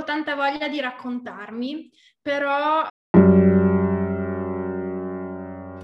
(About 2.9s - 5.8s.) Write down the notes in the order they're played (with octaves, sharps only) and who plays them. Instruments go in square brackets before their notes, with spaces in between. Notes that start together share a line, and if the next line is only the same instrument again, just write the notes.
[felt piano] F#2 G3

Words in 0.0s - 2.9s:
tanta voglia di raccontarmi, però